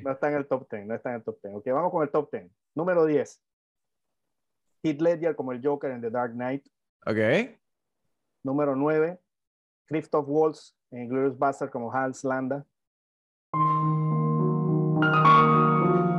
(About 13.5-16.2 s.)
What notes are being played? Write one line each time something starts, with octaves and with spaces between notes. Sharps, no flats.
D#3 C6
D#3
A#3
F#3
D#3
D#3
F6
D#6
A#3 C#6
F#3
F3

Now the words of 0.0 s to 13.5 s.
No está en el top 10, no está en el top 10. Ok, vamos con el top 10. Número 10. Heath Ledger como el Joker en The Dark Knight. ok. Número 9. Christoph Waltz en Glorious Bastard como Hans Landa.